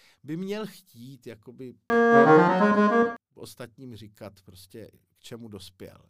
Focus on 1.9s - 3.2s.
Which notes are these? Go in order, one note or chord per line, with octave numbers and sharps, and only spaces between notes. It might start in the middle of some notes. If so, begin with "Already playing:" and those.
Already playing: A#3
C#3
D#3
F3
F#3
G#3
G#3
A#3